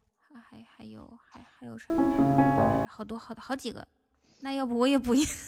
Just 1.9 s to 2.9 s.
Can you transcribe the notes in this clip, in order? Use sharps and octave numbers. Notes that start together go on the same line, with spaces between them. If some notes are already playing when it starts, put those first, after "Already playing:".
Already playing: E4
C#4
C#3
C#4
A1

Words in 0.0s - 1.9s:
还还有还还有谁？